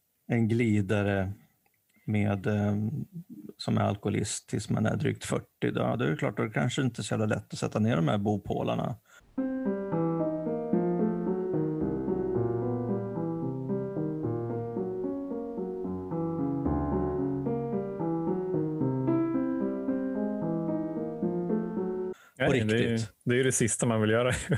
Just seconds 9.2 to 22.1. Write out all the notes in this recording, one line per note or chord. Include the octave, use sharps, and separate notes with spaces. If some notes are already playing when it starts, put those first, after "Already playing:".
C4
G3
E3
D#4
A#3
F3
A3
F#3
D#3
C2
F#3
A#2
B3
G3
E3
C3
G3
D#3
A#2
A#3
F#3
C#4
A#3
F#3
F#2
E3
C#3
D2
F#3
C#3
A#3
G3
E3
F#3
D#3
C3
E4
C4
G3
C4
G#3
E3
D#4
A#3
F3
A3
F#3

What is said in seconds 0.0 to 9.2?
en glidare med, eh, som är alkoholist tills man är drygt 40, då, då är det klart att det kanske inte är så jävla lätt att sätta ner de här bopålarna